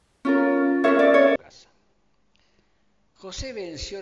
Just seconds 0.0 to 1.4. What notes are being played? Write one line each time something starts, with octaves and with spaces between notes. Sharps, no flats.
C#4 F4 A#4
C#4 F4 A#4 C#5 E5
D5
C#5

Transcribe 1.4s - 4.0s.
casa. José venció